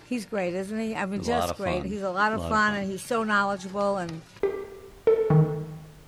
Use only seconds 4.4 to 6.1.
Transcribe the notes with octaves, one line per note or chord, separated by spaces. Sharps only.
G4
A4
D#3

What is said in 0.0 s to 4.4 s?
he's great, isn't he? I mean, He's a just great. fun. He's a lot of A lot of fun, fun. and he's so knowledgeable, and